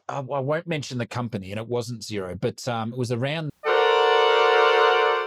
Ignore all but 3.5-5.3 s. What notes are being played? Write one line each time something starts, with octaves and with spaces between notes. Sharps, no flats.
F#4 A4 A#4 C5 D5 F#5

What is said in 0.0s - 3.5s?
I, I, won't mention the company, and it wasn't Xero, but um, it was around